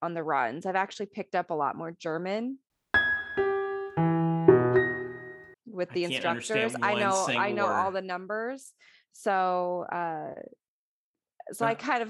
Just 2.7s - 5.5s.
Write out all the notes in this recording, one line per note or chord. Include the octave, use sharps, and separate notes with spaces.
G#6
G4
E3
B2
A#6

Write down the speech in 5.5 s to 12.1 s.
with the instructors. I know I know word. all the numbers. So uh so I kind of